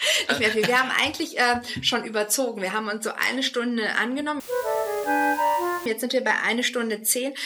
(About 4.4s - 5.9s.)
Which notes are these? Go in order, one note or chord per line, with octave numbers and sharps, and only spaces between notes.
B4 C5
A4 D5 E5
G#4 D5
D4 B4 G#5 G6
D5 A#5 B5
F4